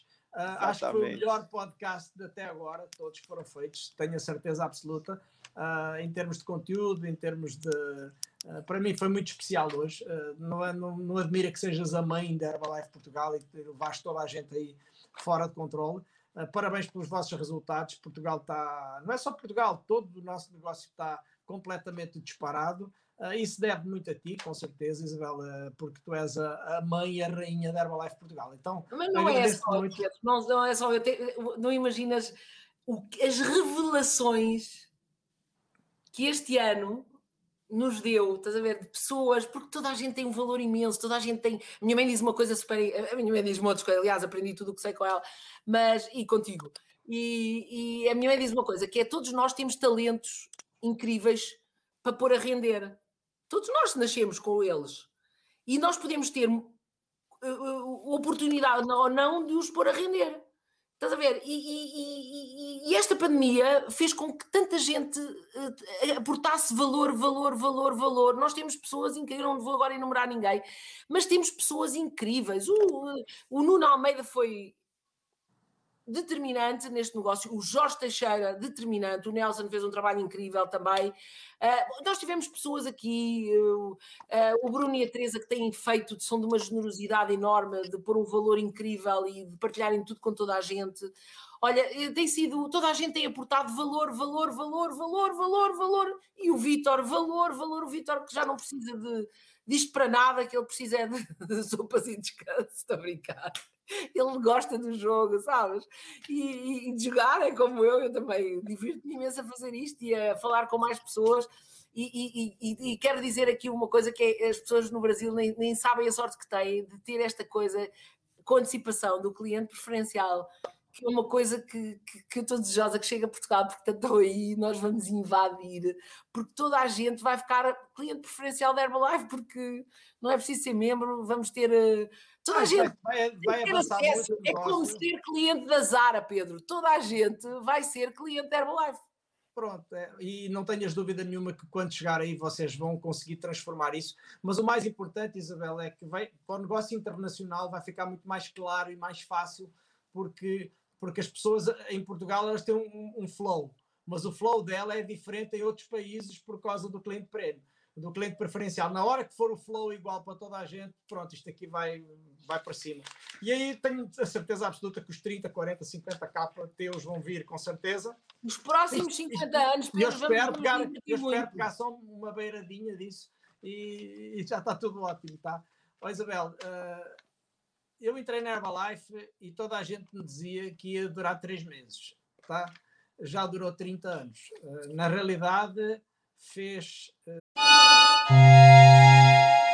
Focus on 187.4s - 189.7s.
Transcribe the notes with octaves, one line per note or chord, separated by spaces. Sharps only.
A5 D#6 F#6
C3 F5 G#5 A#5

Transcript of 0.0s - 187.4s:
Uh, ah, acho que foi o melhor podcast de até agora, todos foram feitos, tenho a certeza absoluta, uh, em termos de conteúdo, em termos de. Uh, para mim foi muito especial hoje. não, é, não, não admira que sejas a mãe da Herbalife Portugal e que levaste toda a gente aí fora de controle. Uh, parabéns pelos vossos resultados. Portugal está, não é só Portugal, todo o nosso negócio está completamente disparado. Uh, isso deve muito a ti, com certeza, Isabela, porque tu és a, a mãe e a rainha da Herbalife Portugal. Então, Mas não é só, muito... não, não é só, eu te, não imaginas o, as revelações que este ano nos deu, estás a ver, de pessoas, porque toda a gente tem um valor imenso, toda a gente tem. Minha mãe diz uma coisa super. A minha mãe diz coisa, aliás, aprendi tudo o que sei com ela, mas. e contigo. E, e a minha mãe diz uma coisa, que é todos nós temos talentos incríveis para pôr a render. Todos nós nascemos com eles. E nós podemos ter uh, oportunidade ou não de os pôr a render. Estás a ver? E, e, e, e, esta pandemia fez com que tanta gente uh, aportasse valor, valor, valor, valor. Nós temos pessoas incríveis, não vou agora enumerar ninguém, mas temos pessoas incríveis. O, o Nuno Almeida foi determinante neste negócio, o Jorge Teixeira, determinante, o Nelson fez um trabalho incrível também. Uh, nós tivemos pessoas aqui, uh, uh, o Bruno e a Teresa, que têm feito, são de uma generosidade enorme, de pôr um valor incrível e de partilharem tudo com toda a gente. Olha, tem sido, toda a gente tem aportado valor, valor, valor, valor, valor, valor, e o Vitor, valor, valor, o Vitor que já não precisa de, disto para nada, que ele precisa é de, de sopas e descanso, estou a brincar ele gosta do jogo, sabes? E, e, de jogar é como eu, eu também divirto-me imenso a fazer isto e a falar com mais pessoas. E, e, e, quero dizer aqui uma coisa que é, as pessoas no Brasil nem, nem sabem a sorte que têm de ter esta coisa com antecipação do cliente preferencial que é uma coisa que, que, que eu estou desejosa que chegue a Portugal, porque estou aí, nós vamos invadir, porque toda a gente vai ficar cliente preferencial da Herbalife, porque não é preciso ser membro, vamos ter. Eh, toda a ah, gente vai, vai, avançar acesso. É como ser cliente da Zara, Pedro. Toda a gente vai ser cliente da Herbalife. Pronto, é, e não tenhas dúvida nenhuma que quando chegar aí vocês vão conseguir transformar isso. Mas o mais importante, Isabel, é que vai, para o negócio internacional vai ficar muito mais claro e mais fácil, porque porque as pessoas em Portugal elas têm um, um, flow, mas o flow dela é diferente em outros países por causa do cliente prémio, do cliente preferencial. Na hora que for o flow igual para toda a gente, pronto, isto aqui vai, vai para cima. E aí tenho a certeza absoluta que os 30, 40, 50 capa teus vão vir, com certeza. Os próximos 50 anos, eu espero, pegar, eu espero pegar só uma beiradinha disso e, e já está tudo ótimo, tá? Ó Isabel, uh, eu entrei na Herbalife e toda a gente me dizia que ia durar três meses, tá? Já durou 30 anos. Eh, na realidade, fez